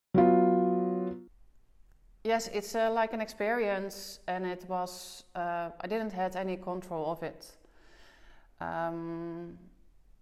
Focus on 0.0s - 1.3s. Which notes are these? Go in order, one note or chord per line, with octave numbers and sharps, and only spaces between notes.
F#3 B3 F4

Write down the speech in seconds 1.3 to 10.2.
yes, it's uh, like an experience, and it was uh, I didn't have any control of it. Um,